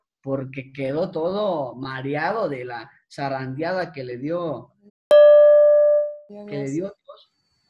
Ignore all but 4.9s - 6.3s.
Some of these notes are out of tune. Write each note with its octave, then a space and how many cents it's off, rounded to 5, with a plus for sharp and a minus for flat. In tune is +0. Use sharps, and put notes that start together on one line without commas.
D5 +15